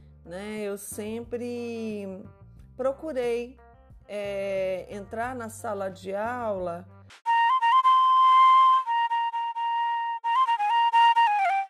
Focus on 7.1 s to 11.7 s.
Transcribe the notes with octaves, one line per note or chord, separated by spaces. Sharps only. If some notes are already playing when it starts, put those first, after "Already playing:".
A#5
C6
A#5
C6
C6
A#5
A#5
A#5
A#5
A#5
C6
A#5
G#5
A#5
A#5
A#5
G#5
G5
F5
G5